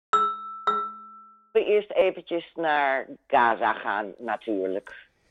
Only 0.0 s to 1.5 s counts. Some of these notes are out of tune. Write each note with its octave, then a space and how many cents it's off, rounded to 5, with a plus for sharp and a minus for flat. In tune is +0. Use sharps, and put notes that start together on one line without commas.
E6 +5
E6 +15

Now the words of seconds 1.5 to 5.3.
we eerst eventjes naar Gaza gaan, natuurlijk.